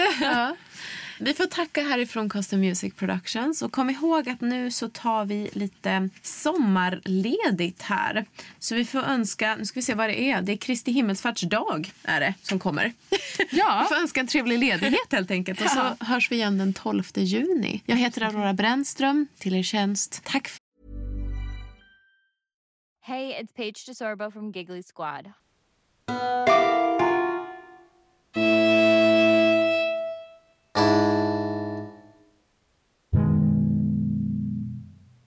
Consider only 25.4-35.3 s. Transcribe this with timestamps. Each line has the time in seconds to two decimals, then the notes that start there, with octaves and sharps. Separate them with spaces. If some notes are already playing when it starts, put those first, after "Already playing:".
26.08 B3 B4
26.47 E4 G4 A4 A#4 E5 F5 D6
26.99 F4 F#4 G#5 A#5
28.36 A2 E5
30.76 G#2 D4 E4
33.13 F#2 B2 D#3 G#3